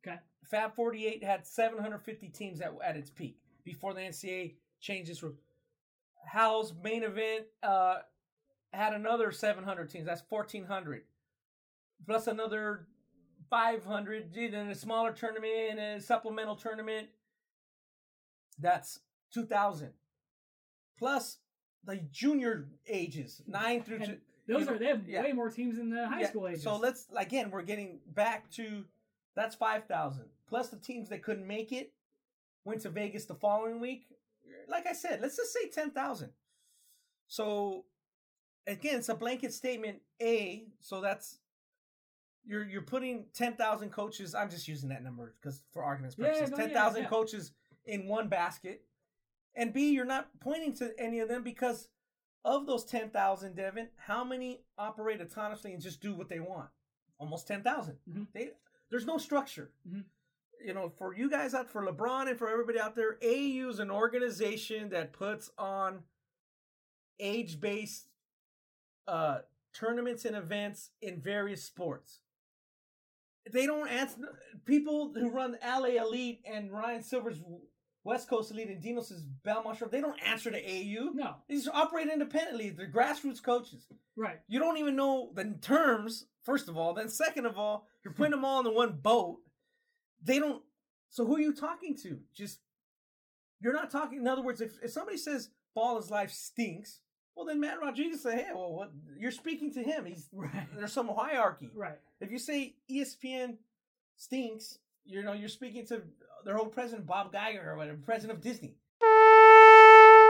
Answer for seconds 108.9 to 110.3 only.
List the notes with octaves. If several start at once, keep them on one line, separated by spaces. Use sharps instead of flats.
A4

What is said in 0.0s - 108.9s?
Okay. Fab 48 had 750 teams at, at its peak before the NCAA changed its rules. Hal's main event uh, had another 700 teams. That's 1,400. Plus another 500 in a smaller tournament and a supplemental tournament. That's 2,000. Plus the junior ages, 9 through... Two- those know, are they have yeah. way more teams than the high Yeah, school ages. So let's again, we're getting back to that's five thousand plus the teams that couldn't make it went to Vegas the following week. Like I said, let's just say ten thousand. So again, it's a blanket statement. A, so that's you're you're putting ten thousand coaches. I'm just using that number because for arguments Yeah, purposes, yeah, ten thousand yeah. coaches in one basket. And B, you're not pointing to any of them because of those 10,000, Devin, how many operate autonomously and just do what they want? Almost 10,000. Mhm. They There's no structure. Mhm. You know, for you guys out, for LeBron and for everybody out there, AU is an organization that puts on age based uh, tournaments and events in various sports. They don't answer people who run LA Elite and Ryan Silver's West Coast Elite and Dinos' Belmont Shore. They don't answer to AU. no, These operate independently. They're grassroots coaches. right. You don't even know the terms, first of all. Then, second of all, you're putting them all in the one boat. They don't. So, who are you talking to? Just, you're not talking. In other words, if, if somebody says ball is life stinks, well, then Matt Rodriguez say, hey, well, what? You're speaking to him. He's Right. There's some hierarchy. Right. If you say ESPN stinks, you know, you're speaking to their whole president, Bob Geiger, or whatever, president of Disney.